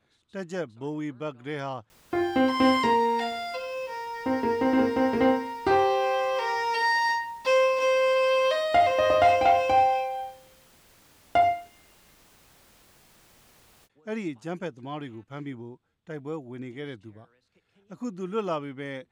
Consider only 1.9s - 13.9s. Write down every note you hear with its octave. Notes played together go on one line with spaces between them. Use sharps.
F4 G5
C4
C6
C4
A#3 A#5
F5
C5
A#4
C4
A#3
C4
C4
A#3
C4
A#3
C4
G4 C5
A#4
A#5
C5
C5
D#5
F5
C5
D#5
D#5
C5 F5
G5
F5
G5
F5